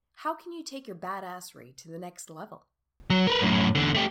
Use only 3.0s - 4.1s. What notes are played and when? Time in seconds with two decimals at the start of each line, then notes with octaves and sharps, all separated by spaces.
3.10 F#3
3.27 A#4 B4
3.41 F#2 A2
3.75 E2 D3
3.95 A3 G4